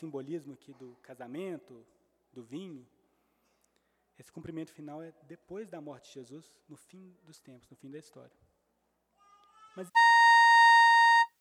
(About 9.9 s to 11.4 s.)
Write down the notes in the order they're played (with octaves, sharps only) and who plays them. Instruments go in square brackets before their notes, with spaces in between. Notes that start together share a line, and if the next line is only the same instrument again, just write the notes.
[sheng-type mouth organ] A#5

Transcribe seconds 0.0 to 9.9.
simbolismo aqui do casamento, do vinho, esse cumprimento final é depois da morte de Jesus, no fim dos tempos, no fim da história. Mas